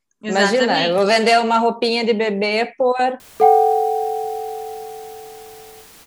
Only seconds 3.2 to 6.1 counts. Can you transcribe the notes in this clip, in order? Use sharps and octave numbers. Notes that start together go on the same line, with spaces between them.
A4 F#5 G5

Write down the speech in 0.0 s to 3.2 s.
Exatamente. Imagina, eu vou vender uma roupinha de bebê por